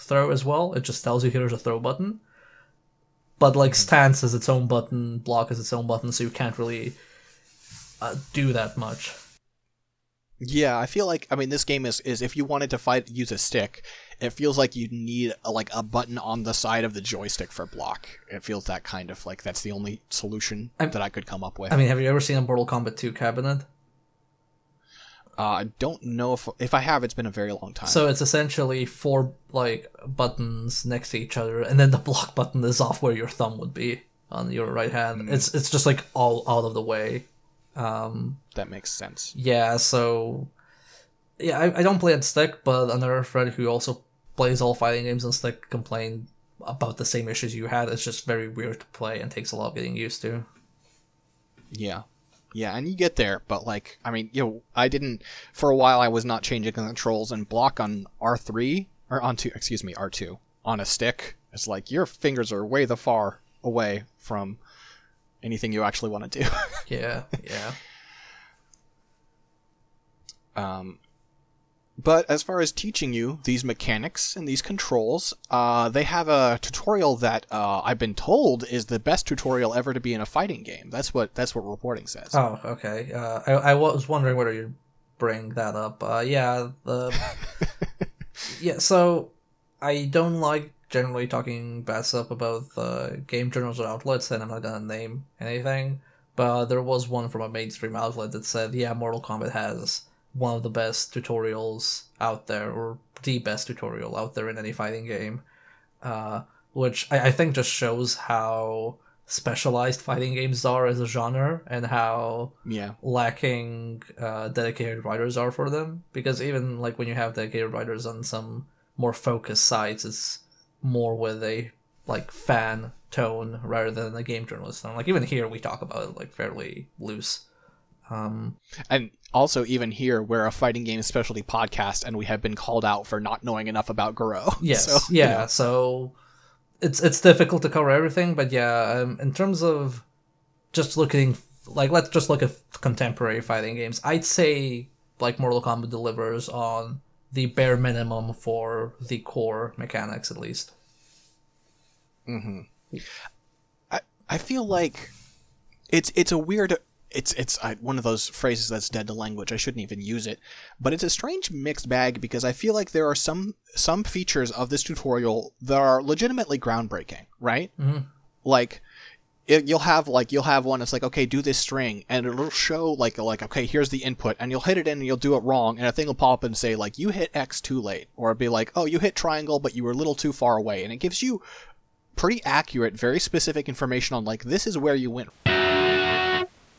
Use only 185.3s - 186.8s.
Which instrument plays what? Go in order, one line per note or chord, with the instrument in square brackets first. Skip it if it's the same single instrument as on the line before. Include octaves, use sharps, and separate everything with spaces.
[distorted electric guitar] F#4 E5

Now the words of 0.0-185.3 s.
throw as well. It just tells you here's a throw button. But like mm-hmm. stance is its own button, block is its own button, so you can't really uh, do that much. Yeah, I feel like I mean this game is is if you wanted to fight use a stick, it feels like you need a, like a button on the side of the joystick for block. It feels that kind of like that's the only solution I'm, that I could come up with. I mean, have you ever seen a Mortal Kombat 2 cabinet? Uh, I don't know if if I have. It's been a very long time. So it's essentially four like buttons next to each other, and then the block button is off where your thumb would be on your right hand. Mm. It's it's just like all out of the way. Um, that makes sense. Yeah, so yeah, I, I don't play on stick, but another friend who also plays all fighting games on stick complained about the same issues you had. It's just very weird to play and takes a lot of getting used to. Yeah. Yeah, and you get there, but like, I mean, you know, I didn't for a while. I was not changing the controls and block on R three or on two. Excuse me, R two on a stick. It's like your fingers are way the far away from anything you actually want to do. yeah, yeah. Um, but as far as teaching you these mechanics and these controls, uh, they have a tutorial that uh, I've been told is the best tutorial ever to be in a fighting game. That's what that's what reporting says. Oh, okay. Uh, I, I was wondering whether you bring that up. Uh, yeah, the yeah. So I don't like generally talking bad stuff about the game journals or outlets, and I'm not gonna name anything. But there was one from a mainstream outlet that said, "Yeah, Mortal Kombat has one of the best tutorials out there, or the best tutorial out there in any fighting game," uh, which I, I think just shows how specialized fighting games are as a genre and how yeah lacking uh, dedicated writers are for them because even like when you have dedicated writers on some more focused sites it's more with a like fan tone rather than a game journalist tone. Like even here we talk about it like fairly loose. Um, and also even here we're a fighting game specialty podcast and we have been called out for not knowing enough about Garou. Yes. So, yeah. You know. So it's it's difficult to cover everything, but yeah, um, in terms of just looking like let's just look at contemporary fighting games. I'd say like Mortal Kombat delivers on the bare minimum for the core mechanics, at least. Hmm. I I feel like it's it's a weird. It's it's I, one of those phrases that's dead to language. I shouldn't even use it, but it's a strange mixed bag because I feel like there are some some features of this tutorial that are legitimately groundbreaking, right? Mm-hmm. Like it, you'll have like you'll have one that's like okay do this string and it'll show like like okay here's the input and you'll hit it in and you'll do it wrong and a thing will pop up and say like you hit x too late or it'll be like oh you hit triangle but you were a little too far away and it gives you pretty accurate very specific information on like this is where you went